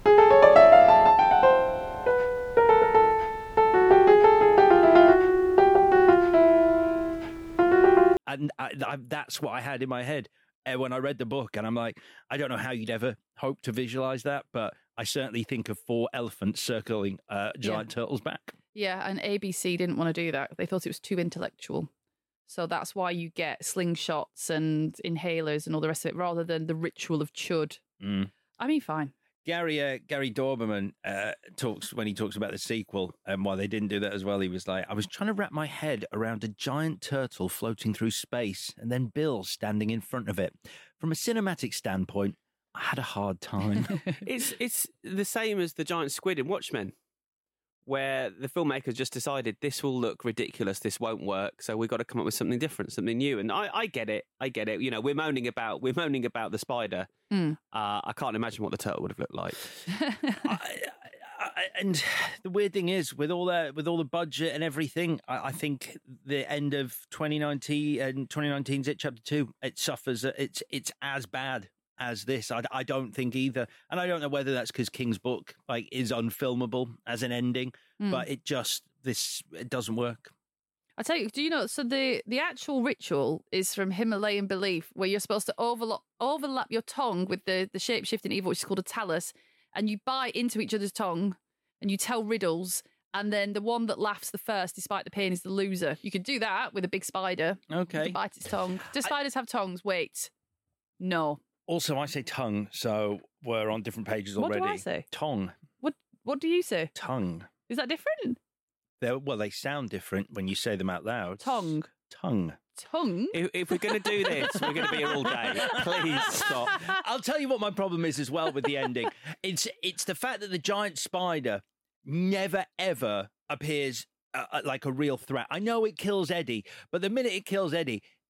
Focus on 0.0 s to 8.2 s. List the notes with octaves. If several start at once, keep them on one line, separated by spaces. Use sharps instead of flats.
G#4
A4
C#5
D5
E5
F5
A5
A5
G5
F#5
C5
B4
A#4
A4
A#4
A4
A4
F#4
G4
G#4
A4
G#4
G4
F4
E4
F4
F#4
G4
G4
F#4
F4
E4
F4
F#4
G4
F4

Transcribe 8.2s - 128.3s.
And I, I, that's what I had in my head when I read the book. And I'm like, I don't know how you'd ever hope to visualize that, but I certainly think of four elephants circling uh, giant turtle's back. Yeah, and ABC didn't want to do that. They thought it was too intellectual. So that's why you get slingshots and inhalers and all the rest of it rather than the ritual of chud. Mm. I mean, fine. Gary uh, Gary Dauberman uh, talks when he talks about the sequel and why they didn't do that as well. He was like, I was trying to wrap my head around a giant turtle floating through space and then Bill standing in front of it. From a cinematic standpoint, I had a hard time. it's it's the same as the giant squid in Watchmen, where the filmmakers just decided this will look ridiculous, this won't work, so we've got to come up with something different, something new. And I, I get it, I get it. You know, we're moaning about we're moaning about the spider. Mm. Uh, I can't imagine what the turtle would have looked like. I- and the weird thing is, with all that, with all the budget and everything, I, I think the end of 2019 and 2019's It Chapter Two, it suffers. It's it's as bad as this. I, I don't think either, and I don't know whether that's because King's book like is unfilmable as an ending, Mm. but it just this it doesn't work. I tell you, do you know? So the the actual ritual is from Himalayan belief, where you're supposed to overlap overlap your tongue with the the shape shifting evil, which is called a talus, and you bite into each other's tongue, and you tell riddles. And then the one that laughs the first, despite the pain, is the loser. You could do that with a big spider. Okay. Bite its tongue. Do spiders have tongues? Wait, no. Also, I say tongue, so we're on different pages What do already. I say? Tongue, What What do you say? tongue. Is that different? They're, well, they sound different when you say them out loud. Tongue. Tongue. Tongue. If, if we're going to do this, we're going to be here all day. Please stop. I'll tell you what my problem is as well with the ending. It's it's the fact that the giant spider never ever appears uh, uh, like a real threat. I know it kills Eddie, but the minute it kills Eddie,